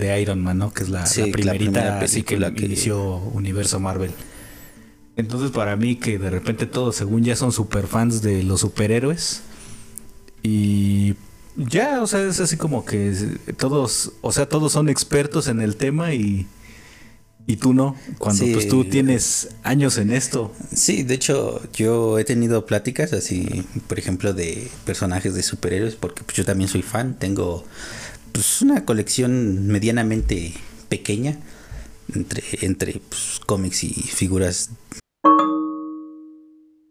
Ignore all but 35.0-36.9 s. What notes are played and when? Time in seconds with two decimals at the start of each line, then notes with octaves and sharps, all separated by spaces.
35.24 D#4 A#4 C#5 C#6
35.39 D#6